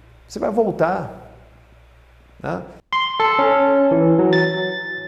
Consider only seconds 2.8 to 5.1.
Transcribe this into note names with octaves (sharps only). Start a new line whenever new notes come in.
C6
A4
C#4
E3
F#3
A6